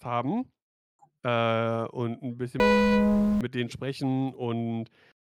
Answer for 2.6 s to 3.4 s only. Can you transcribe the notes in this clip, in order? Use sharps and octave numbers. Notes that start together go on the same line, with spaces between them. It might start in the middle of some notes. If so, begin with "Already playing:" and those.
Already playing: G#3 B4